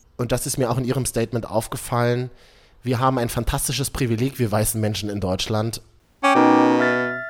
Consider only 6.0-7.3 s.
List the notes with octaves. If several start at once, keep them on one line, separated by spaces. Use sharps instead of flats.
C#4 G5 D6
B2 C#4 D#4 A#4
E5 F6 A6